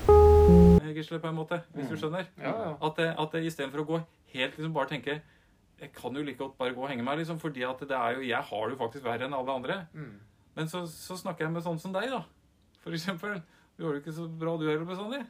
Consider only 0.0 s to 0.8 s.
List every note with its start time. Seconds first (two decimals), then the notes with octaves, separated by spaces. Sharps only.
0.09 D#2 G#4
0.48 F3